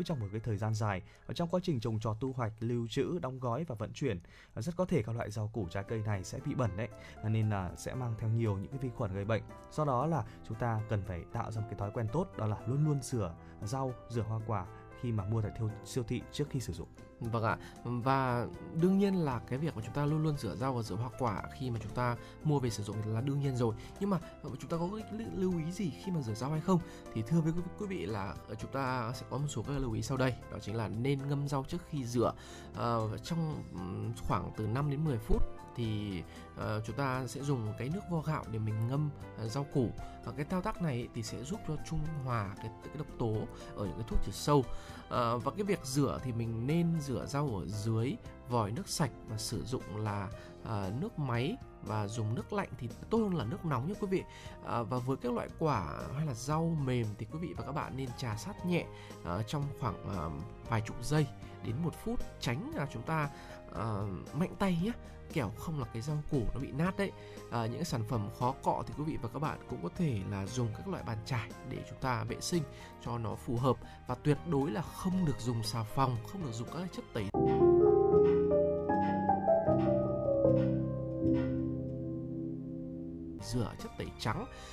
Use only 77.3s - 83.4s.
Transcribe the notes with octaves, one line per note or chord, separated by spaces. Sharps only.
D2 C3 E3 G4
F4
G#4
G4
F2 D3 G#4
D5
G2 E3 G#5
G#5
G5
E5
C2 A#2 D#5
D5
D5
C#5
C2 C3 E3 C5
E2 C3 E3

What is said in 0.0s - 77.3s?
trong một cái thời gian dài. Ở trong quá trình trồng trọt thu hoạch, lưu trữ, đóng gói và vận chuyển à, rất có thể các loại rau củ trái cây này sẽ bị bẩn đấy, à, nên là sẽ mang theo nhiều những cái vi khuẩn gây bệnh. Do đó là chúng ta cần phải tạo ra một cái thói quen tốt đó là luôn luôn rửa rau, rửa hoa quả khi mà mua tại thiêu- siêu thị trước khi sử dụng. Vâng ạ. Và đương nhiên là cái việc mà chúng ta luôn luôn rửa rau và rửa hoa quả khi mà chúng ta mua về sử dụng là đương nhiên rồi. Nhưng mà ờ, chúng ta có lưu- ý gì khi mà rửa rau hay không? Thì thưa với quý- vị là ờ, chúng ta sẽ có một số các lưu ý sau đây. Đó chính là nên ngâm rau trước khi rửa Ờ, trong khoảng từ 5 đến 10 phút thì uh, chúng ta sẽ dùng cái nước vo gạo để mình ngâm uh, rau củ. Và cái thao tác này thì sẽ giúp cho trung hòa cái, cái độc tố ở những cái thuốc trừ sâu. Ờ, và cái việc rửa thì mình nên rửa rau ở dưới vòi nước sạch và sử dụng là à, nước máy và dùng nước lạnh thì tốt hơn là nước nóng nhé quý vị. À, và với các loại quả hay là rau mềm thì quý vị và các bạn nên trà sát nhẹ à, trong khoảng à, vài chục giây đến một phút tránh là chúng ta à, mạnh tay nhé kẻo không là cái rau củ nó bị nát đấy. À, những sản phẩm khó cọ thì quý vị và các bạn cũng có thể là dùng các loại bàn chải để chúng ta vệ sinh cho nó phù hợp và tuyệt đối là không được dùng xà phòng không được dùng các chất tẩy